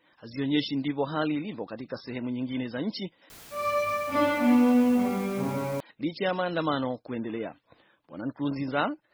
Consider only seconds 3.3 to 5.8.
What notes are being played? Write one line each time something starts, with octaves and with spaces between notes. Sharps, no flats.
D5
D4
B3
G3
C#3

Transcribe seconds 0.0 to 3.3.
hazionyeshi ndivyo hali ilivyo katika sehemu nyingine za nchi